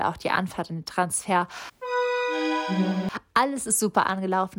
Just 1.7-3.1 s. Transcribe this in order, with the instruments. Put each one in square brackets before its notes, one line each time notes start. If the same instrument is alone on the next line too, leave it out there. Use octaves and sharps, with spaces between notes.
[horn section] B4 [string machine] D#6
[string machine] D#4 G5 G#6
F#3 G3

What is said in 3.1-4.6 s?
Alles ist super angelaufen.